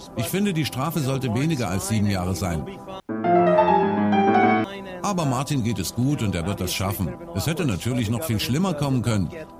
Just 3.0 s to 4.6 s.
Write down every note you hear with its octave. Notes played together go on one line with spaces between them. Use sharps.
A2
F3 F5
F2 E5
D#5
F2 A5
G3 G#5
G#2
G#2
G3 G5
A2
F#5
A2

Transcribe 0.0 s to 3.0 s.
Ich finde, die Strafe sollte weniger als sieben Jahre sein.